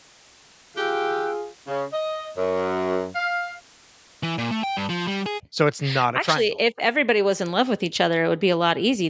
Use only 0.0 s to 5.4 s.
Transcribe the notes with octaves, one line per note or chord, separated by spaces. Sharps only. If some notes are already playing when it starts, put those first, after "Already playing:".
F4 G4 G#4 G5 E6 F#6
C#3
D#5
F#2
F5
E3
A#2
A3
G5
G2
F3
G3
G#4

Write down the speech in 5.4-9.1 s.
So it's not a Actually, triangle, if everybody was in love with each other, it would be a lot easy.